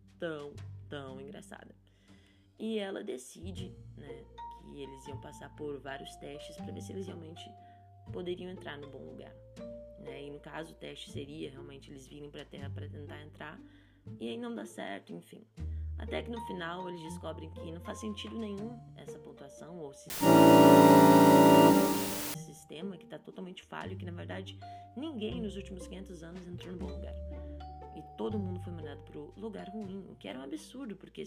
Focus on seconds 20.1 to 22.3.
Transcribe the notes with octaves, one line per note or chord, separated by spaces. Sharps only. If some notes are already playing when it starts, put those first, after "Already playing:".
A2 E3 G3 C#4 D4 A#5